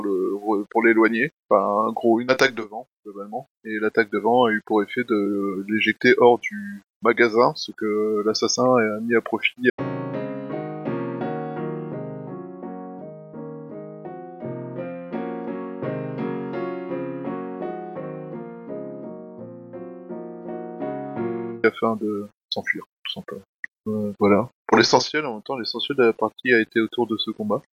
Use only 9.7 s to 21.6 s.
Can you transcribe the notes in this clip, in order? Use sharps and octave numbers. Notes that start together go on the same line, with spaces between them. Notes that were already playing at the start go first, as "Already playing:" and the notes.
C3 D#3 F#3 C#4
C#3 G#3 C4
D#3 G#3 D#4 F#4
C3 F3 A#3 C#4
D#3 A#3 C#4 F#4
D#3 F#3 A#3 F4
C3 D#3 G#3
F#3 C#4 F4
F#3 A#3 C#4 F#4
D#3 G#3 D#4
D#3 A#3 C#4
D#3 G#3 D#4
F3 C4 F#4
C3 F3 A#3 D#4
F3 C4 F4
F3 A#3 C#4 F#4
F#3 A#3 C#4
C3 D#3 G#3 C4
C#3 F#3 A#3
F#3 C#4 F4
C#3 F3 C4
F#3 A#3 C#4 F#4
F3 G#3 D#4 F#4
D#3 F#3 C4 F#4
F3 A#3 F4
C#3 F3 G#3 C4 D#4
F#3 A#3 D#4
A#2 F3 C4
F#3 C4 F4
F3 A#3 D#4 F#4
F3 A#3 D#4 F#4
C#3 G#3 D#4 F#4
A#2 F#3 A#3 F4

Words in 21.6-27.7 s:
afin de s'enfuir, tout simplement. Euh, voilà. Pour l'essentiel, en même temps, l'essentiel de la partie a été autour de ce combat.